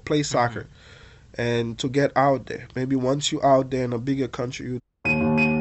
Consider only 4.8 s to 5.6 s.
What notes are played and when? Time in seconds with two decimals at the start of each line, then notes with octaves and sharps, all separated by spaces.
5.04 D#2 D#7
5.20 D#2
5.38 D#7